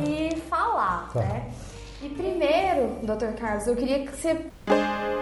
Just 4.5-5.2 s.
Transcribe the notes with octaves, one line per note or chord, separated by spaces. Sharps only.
G#3 D4 G#4 C5